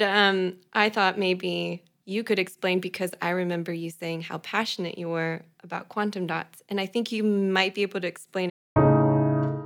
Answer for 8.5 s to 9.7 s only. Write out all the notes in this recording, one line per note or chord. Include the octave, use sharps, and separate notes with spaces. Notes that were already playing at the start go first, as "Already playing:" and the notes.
A2 C#3 A3 D#4